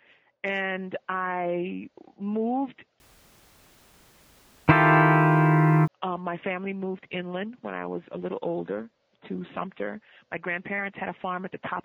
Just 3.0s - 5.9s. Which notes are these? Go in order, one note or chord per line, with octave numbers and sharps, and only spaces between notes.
D#3 E4 F4 G4 A4